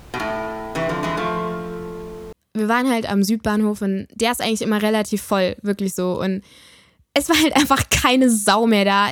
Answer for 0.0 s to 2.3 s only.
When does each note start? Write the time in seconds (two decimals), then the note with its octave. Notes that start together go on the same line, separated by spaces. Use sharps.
0.14 B2
0.20 A2
0.75 C3 E3
0.89 D3 F3
1.03 E3 G#3
1.17 F3 A3